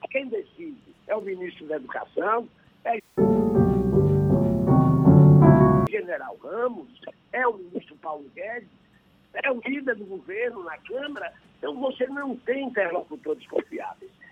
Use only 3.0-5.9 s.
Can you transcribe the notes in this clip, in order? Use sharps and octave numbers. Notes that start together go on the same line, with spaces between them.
A#1 A2 E3 G3 A4
G#4
C2 B2 F#3 G4
A1 G2 D3 G3
B1 A2 F3
F1 E2 C3 D#3 F#3 F#4
G1 F#2 D3 F3
C#2 B2 F#3 E4
F#4